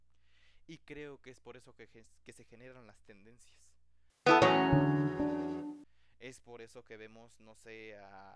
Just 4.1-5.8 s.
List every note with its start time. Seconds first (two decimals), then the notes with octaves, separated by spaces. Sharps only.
4.26 B3 E4 A4
4.42 E2 F#3 C#4
4.73 D3
5.20 D4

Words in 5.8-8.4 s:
Es por eso que vemos, no sé,